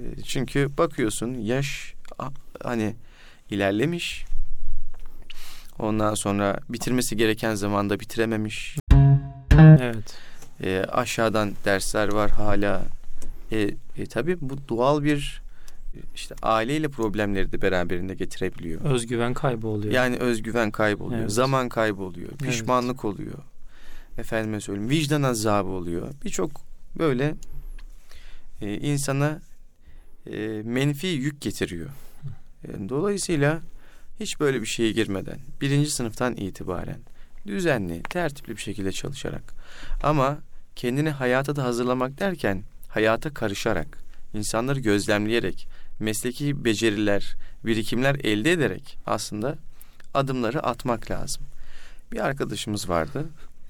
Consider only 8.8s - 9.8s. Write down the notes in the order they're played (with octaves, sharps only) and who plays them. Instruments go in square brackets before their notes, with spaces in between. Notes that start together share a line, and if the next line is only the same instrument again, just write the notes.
[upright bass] C#3
D3
D#3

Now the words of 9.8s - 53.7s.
Evet. E, aşağıdan dersler var hala. E, e, tabii bu doğal bir işte aileyle problemleri de beraberinde getirebiliyor. Özgüven kaybı oluyor. Yani özgüven kayboluyor, Evet. zaman kayboluyor, pişmanlık oluyor. Efendime söyleyeyim, vicdan azabı oluyor. Birçok böyle e, insana e, menfi yük getiriyor. E, dolayısıyla hiç böyle bir şeye girmeden, birinci sınıftan itibaren düzenli, tertipli bir şekilde çalışarak ama kendini hayata da hazırlamak derken hayata karışarak, insanları gözlemleyerek, mesleki beceriler, birikimler elde ederek aslında adımları atmak lazım. Bir arkadaşımız vardı.